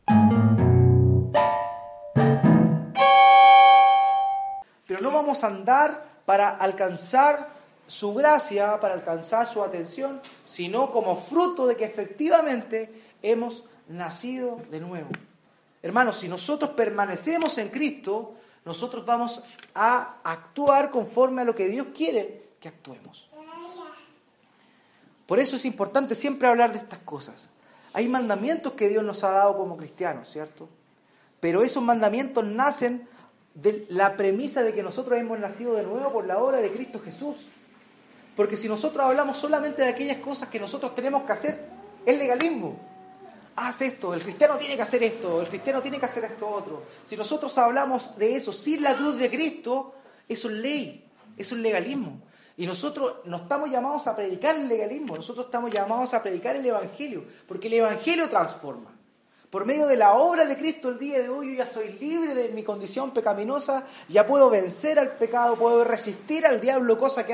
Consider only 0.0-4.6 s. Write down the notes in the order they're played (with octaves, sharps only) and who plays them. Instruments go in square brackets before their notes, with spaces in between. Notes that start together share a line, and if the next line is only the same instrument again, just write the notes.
[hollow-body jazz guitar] G#2 D#3 A3 G#5
A2 A#3
F#2 B2 F#3
D5 D#5 F5 A5 B5
C#3 A#3 A4 C5 D#5 G5
D#3 E3 F#3 A3 B3 D#4
[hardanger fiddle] C#5 G5